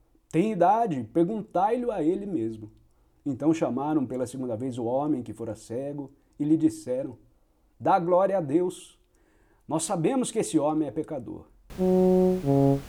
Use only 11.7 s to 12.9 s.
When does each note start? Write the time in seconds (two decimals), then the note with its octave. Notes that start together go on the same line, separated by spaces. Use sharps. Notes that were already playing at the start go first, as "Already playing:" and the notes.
11.79 F#3
12.44 C#3